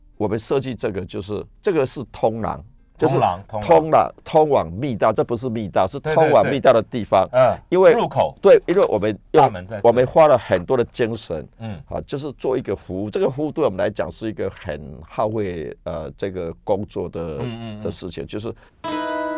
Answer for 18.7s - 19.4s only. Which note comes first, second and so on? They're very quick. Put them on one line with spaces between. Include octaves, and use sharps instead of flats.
E4 D#4 B4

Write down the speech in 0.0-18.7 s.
我们设计这个就是这个是通廊，就是通了通往密道，这不是密道，是通往密道的地方。嗯，因为入口，对，因为我们用大门在这我们花了很多的精神，嗯，啊，就是做一个服务。这个服务对我们来讲是一个很耗费呃这个工作的嗯的事情，就是